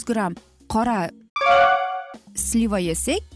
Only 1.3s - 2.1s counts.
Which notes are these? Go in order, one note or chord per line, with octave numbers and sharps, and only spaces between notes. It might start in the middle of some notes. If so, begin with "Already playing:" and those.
C#5 F5 F#5 D6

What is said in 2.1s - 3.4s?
sliva yesak